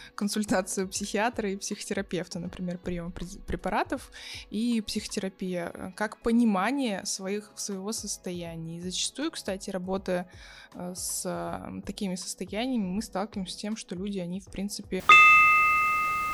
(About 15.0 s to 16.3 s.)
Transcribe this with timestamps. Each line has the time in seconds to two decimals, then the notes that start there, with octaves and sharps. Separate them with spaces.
15.09 D#6 C7 E7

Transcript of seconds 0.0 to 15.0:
консультация психиатра и психотерапевта, например, прием препаратов и психотерапия, как понимание своих, своего состояния. И зачастую, кстати, работая э, с такими состояниями, мы сталкиваемся с тем, что люди, они, в принципе,